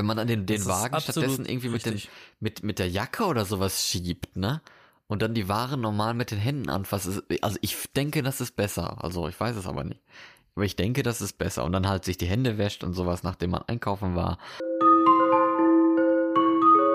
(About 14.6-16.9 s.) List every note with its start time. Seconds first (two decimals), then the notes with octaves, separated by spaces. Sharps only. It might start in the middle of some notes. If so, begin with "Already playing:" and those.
Already playing: E4 C5
14.81 E4 D#6
15.06 C6
15.20 C5
15.32 A5
15.59 E4
15.97 C5
16.36 E4 C#6
16.62 D#6
16.75 G#4 C#5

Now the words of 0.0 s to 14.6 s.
man dann den, den Das Wagen stattdessen irgendwie mit, den, mit, mit der Jacke oder sowas schiebt, ne? Und dann die Ware normal mit den Händen anfasst. Also ich denke, das ist besser. Also ich weiß es aber nicht. Aber ich denke, das ist besser. Und dann halt sich die Hände wäscht und sowas, nachdem man einkaufen war.